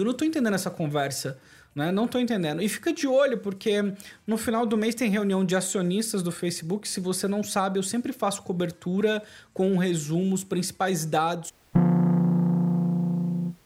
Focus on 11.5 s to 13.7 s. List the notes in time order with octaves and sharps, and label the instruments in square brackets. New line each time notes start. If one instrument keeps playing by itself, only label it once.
[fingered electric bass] D3 F3 B3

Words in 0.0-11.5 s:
Eu não tô entendendo essa conversa. Né? Não estou entendendo. E fica de olho, porque no final do mês tem reunião de acionistas do Facebook. Se você não sabe, eu sempre faço cobertura com um resumo, os principais dados.